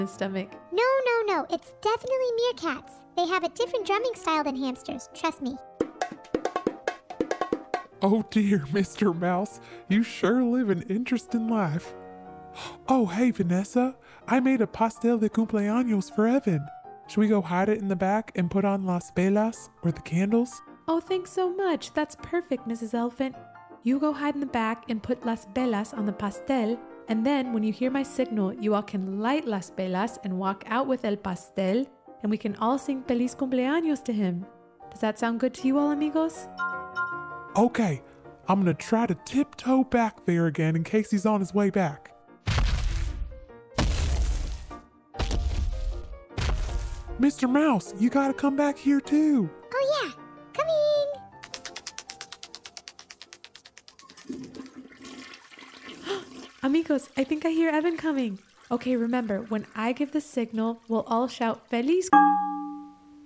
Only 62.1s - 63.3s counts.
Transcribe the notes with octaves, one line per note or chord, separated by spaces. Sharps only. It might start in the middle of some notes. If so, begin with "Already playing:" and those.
D4 D6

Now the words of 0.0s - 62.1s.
his stomach. No, no, no, it's definitely meerkats. They have a different drumming style than hamsters, trust me. Oh dear, Mr. Mouse, you sure live an interesting life. Oh, hey, Vanessa, I made a pastel de cumpleaños for Evan. Should we go hide it in the back and put on las velas or the candles? Oh, thanks so much. That's perfect, Mrs. Elephant. You go hide in the back and put las velas on the pastel, and then when you hear my signal, you all can light las velas and walk out with el pastel, and we can all sing Feliz cumpleaños to him. Does that sound good to you all, amigos? Okay, I'm gonna try to tiptoe back there again in case he's on his way back. Mr. Mouse, you gotta come back here too. Oh, yeah, coming! Amigos, I think I hear Evan coming. Okay, remember, when I give the signal, we'll all shout Feliz